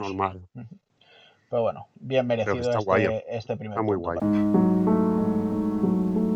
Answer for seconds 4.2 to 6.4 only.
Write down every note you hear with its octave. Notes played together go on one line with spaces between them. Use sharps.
G#2
F#3
A3
G#2
G#2
F#3
A3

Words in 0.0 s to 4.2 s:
Normal. Pero bueno, bien merecido guay. este, este primer Está muy punto guay.